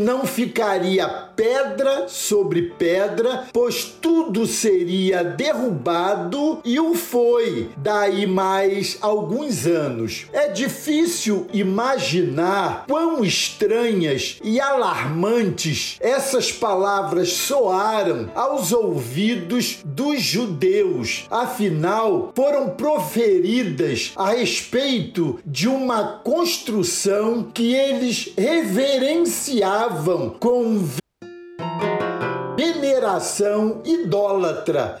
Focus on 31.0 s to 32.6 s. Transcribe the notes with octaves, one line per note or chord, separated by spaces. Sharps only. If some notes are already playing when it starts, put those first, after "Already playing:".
F4
E3 F3 A#5
F#3 G#3 D5
F3 E4 F#4
C3 D4 B4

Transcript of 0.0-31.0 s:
não ficaria pedra sobre pedra, pois tudo seria derrubado e o foi daí mais alguns anos. É difícil imaginar quão estranhas e alarmantes essas palavras soaram aos ouvidos dos judeus. Afinal, foram proferidas a respeito de uma construção que eles reverenciavam com